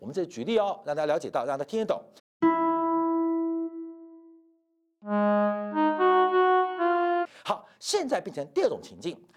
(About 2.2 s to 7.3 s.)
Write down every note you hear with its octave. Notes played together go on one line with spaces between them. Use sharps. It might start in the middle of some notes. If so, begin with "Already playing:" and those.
E4
G#3
D#4
F#4
F#4
F4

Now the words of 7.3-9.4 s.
好，现在变成第二种情境。